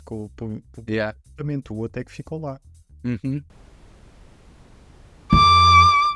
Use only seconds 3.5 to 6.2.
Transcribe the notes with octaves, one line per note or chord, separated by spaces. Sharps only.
F2 D6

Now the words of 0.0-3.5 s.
Com o pu- Yeah. o outro é que ficou lá. Uhum.